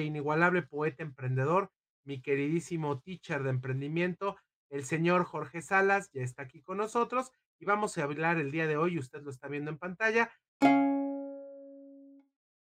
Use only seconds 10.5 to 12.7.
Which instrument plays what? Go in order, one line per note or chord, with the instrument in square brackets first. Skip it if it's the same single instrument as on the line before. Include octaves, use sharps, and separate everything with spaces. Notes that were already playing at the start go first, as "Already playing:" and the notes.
[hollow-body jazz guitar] C#4 F5